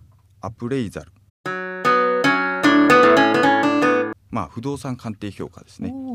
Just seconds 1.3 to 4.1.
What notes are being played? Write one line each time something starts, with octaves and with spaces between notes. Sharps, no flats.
F#3
F#3 B3
F#3 C#4
A2 D4
B3
A2
C#4
B3
A2 C#4
D4
A2 B3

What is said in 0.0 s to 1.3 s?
アプレイザル、